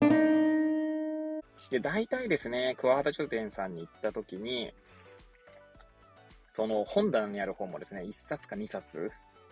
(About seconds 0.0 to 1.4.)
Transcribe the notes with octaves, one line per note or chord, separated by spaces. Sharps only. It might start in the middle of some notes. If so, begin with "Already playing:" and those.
D4
D#4